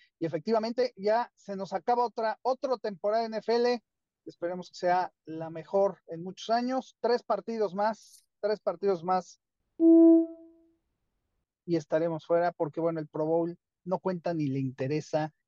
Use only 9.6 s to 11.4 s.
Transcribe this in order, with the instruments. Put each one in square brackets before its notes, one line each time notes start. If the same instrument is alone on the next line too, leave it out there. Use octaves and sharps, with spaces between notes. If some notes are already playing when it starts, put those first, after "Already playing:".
[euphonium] E4